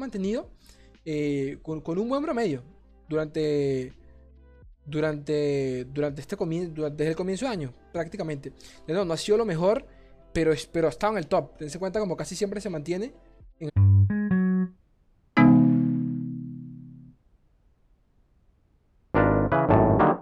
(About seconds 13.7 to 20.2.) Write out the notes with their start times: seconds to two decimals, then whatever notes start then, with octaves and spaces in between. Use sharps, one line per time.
13.76 G2
14.10 G#3
14.31 F#3
15.37 C3 E3 G#3 B3 D#4
19.15 G#1 D4 F4 A#4 B4 A5
19.52 C#3 E3 B4
19.69 G#1 F#2 A2 A5
19.99 D3 D#3 F#3 G3 A#3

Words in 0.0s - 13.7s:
ha mantenido eh, con, con, un buen promedio durante, durante, durante este comienzo, desde el comienzo de año, prácticamente. No, no ha sido lo mejor, pero, pero ha estado en el top, tense cuenta como casi siempre se mantiene en